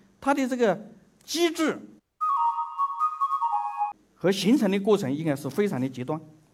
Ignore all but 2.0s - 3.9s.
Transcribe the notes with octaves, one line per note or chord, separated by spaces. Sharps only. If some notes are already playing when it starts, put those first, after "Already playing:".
D#6
C#6
A#5
C#6
D#6
C#6
C#6
A#5
G#5